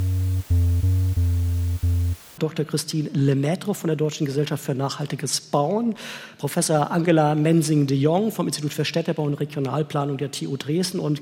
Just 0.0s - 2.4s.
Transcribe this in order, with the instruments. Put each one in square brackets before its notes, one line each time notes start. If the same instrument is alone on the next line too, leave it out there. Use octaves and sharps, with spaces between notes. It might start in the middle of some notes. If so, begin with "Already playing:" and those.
Already playing: [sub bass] F#2
F2
F#2
F2
F2